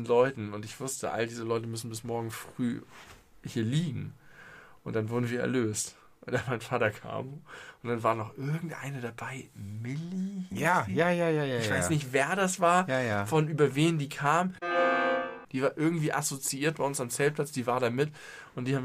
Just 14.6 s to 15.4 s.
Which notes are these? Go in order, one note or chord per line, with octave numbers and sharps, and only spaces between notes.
B2 E3 F3 A#3 C4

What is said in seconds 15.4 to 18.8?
Die war irgendwie assoziiert bei uns am Zeltplatz, die war da mit. Und die haben